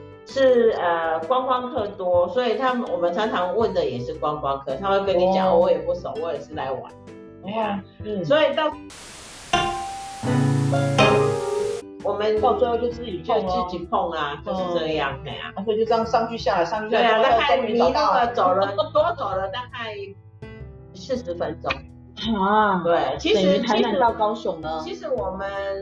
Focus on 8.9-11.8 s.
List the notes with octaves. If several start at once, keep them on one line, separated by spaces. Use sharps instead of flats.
F4 G5
A2 C#3 B3
C#5 F5
C4 G4 G#4 A#4 D#5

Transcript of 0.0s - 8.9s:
是呃观光客多，所以他们我们常常问的也是观光客，他会跟你讲，哦，我也不熟，我也是来玩。哇，嗯，所以到。